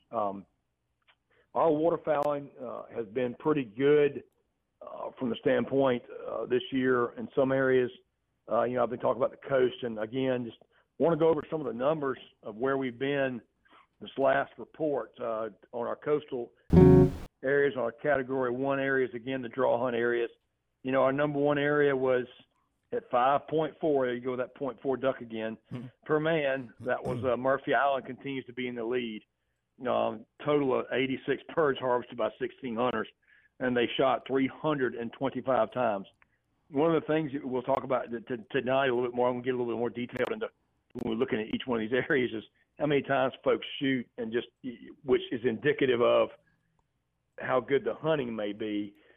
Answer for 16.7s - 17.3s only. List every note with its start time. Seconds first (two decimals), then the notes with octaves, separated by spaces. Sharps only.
16.73 E2
16.77 F#3
16.80 C#3